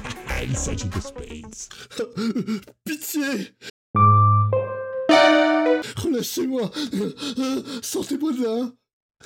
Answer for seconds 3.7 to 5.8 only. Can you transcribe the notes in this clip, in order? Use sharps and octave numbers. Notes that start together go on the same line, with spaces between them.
G#2 D6
C5
D#4 D5 E5 F#5
B4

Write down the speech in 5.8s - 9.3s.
Relâchez-moi Sortez-moi de là